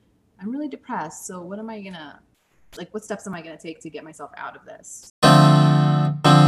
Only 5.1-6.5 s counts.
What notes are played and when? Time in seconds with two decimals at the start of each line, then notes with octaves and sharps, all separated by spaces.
5.23 D3 F3 A3 C4 F4
6.25 D3 F3 C4